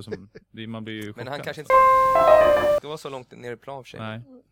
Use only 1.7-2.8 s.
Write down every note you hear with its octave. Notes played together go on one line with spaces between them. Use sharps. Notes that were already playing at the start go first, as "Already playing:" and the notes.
Already playing: C5
E5
D#5
D5
D5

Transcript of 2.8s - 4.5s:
ska vara så långt ner i plan för sig. Nej.